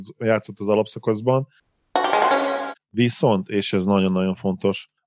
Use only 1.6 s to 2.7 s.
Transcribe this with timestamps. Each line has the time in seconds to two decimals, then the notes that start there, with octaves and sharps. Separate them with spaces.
1.96 F#4
2.04 G4
2.13 G#3
2.22 F#4
2.31 C#4